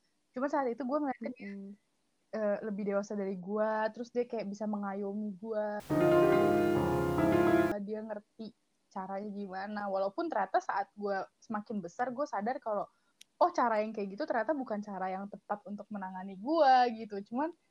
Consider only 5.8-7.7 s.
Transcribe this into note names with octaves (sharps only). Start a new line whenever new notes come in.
D2 D3 F3 D#4
F4
F4
G4
G#2 D#3 F4
E2 C#3 F3
G#2 F3 E4
F4
E4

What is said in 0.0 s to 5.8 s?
cuma saat itu gue ngeliatnya dia Mm-mm. eh, lebih dewasa dari gue terus dia kayak bisa mengayomi gue